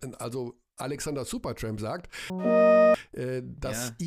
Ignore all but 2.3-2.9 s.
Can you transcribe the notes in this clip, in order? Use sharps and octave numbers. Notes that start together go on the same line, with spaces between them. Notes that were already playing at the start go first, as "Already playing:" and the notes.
Already playing: F#3
A#3 D#5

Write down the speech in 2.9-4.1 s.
äh, das ja.